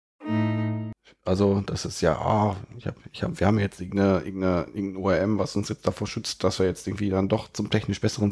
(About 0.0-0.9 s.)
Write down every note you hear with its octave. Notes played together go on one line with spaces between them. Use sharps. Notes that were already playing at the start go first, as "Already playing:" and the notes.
A2 A3 D#4